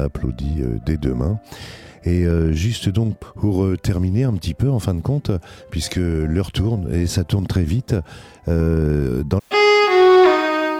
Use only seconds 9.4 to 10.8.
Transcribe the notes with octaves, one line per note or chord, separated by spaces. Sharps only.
G#4
F#4
D#4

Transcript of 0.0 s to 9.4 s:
applaudi euh, dès demain. Et euh, juste donc pour euh, terminer un petit peu en fin de compte, puisque l'heure tourne et ça tourne très vite, dans